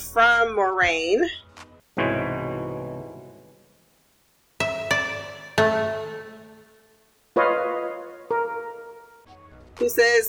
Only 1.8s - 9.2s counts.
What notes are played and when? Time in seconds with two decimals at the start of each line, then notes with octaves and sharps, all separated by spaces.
1.97 C2 G#2 B2 E3 C5 C#5
4.60 E5
4.91 D5
5.58 A3
7.36 F4 B4 C#5 D#5 F5
8.31 A#4